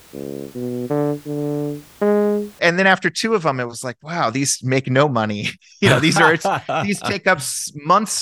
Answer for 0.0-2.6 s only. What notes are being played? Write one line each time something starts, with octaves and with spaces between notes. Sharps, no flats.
C#2
B2
D3
D3
G#3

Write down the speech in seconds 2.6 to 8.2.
and then after two of them it was like wow these make no money. You know these are these take up months